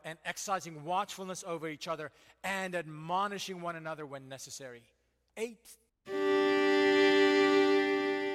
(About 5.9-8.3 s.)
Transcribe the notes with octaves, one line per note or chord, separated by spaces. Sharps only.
D4 G4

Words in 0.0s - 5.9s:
and exercising watchfulness over each other, and admonishing one another when necessary. Eight